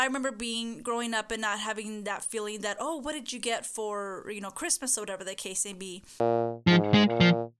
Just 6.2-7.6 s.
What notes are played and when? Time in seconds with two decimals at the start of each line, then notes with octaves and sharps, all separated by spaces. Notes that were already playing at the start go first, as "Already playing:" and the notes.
Already playing: A#2
6.67 G#2 F3
6.94 G#3
7.07 A#2
7.20 F3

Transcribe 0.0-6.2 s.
I remember being growing up and not having that feeling that oh, what did you get for you know Christmas or whatever the case may be